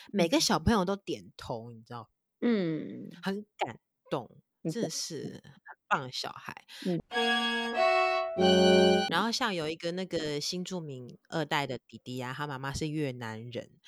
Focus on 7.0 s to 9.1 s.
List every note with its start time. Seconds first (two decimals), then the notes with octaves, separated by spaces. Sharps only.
7.12 A#3 F#5 G#6
7.73 F#4 E5
8.38 F#2 F#3 G#3 G5 F#6